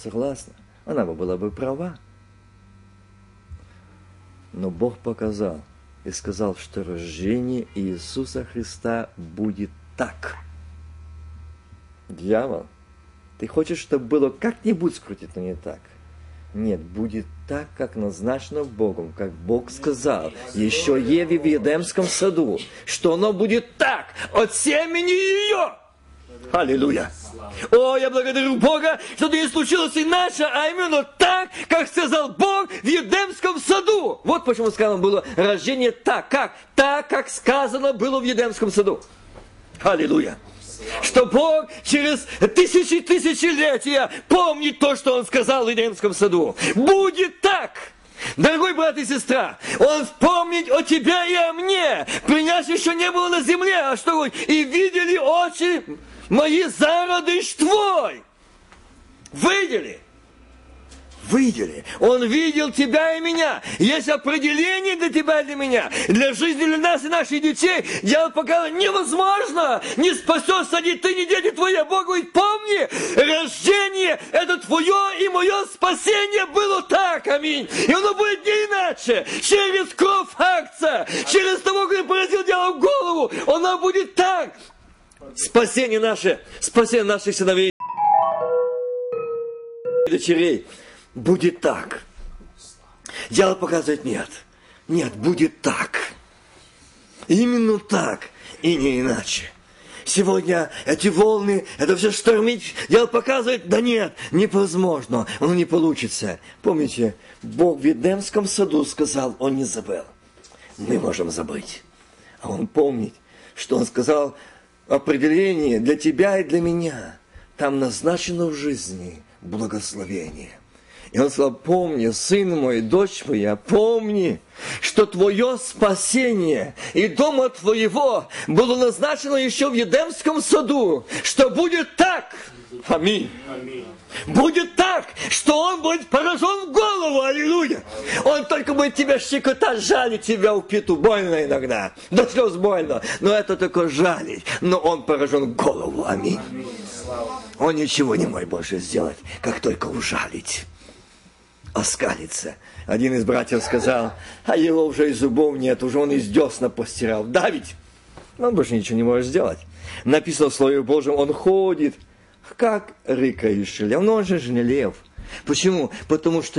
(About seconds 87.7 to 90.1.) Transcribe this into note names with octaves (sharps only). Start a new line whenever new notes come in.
B5
A#5
G#5
G5
E5
B5
C#6
D#5
B4
A#4
B4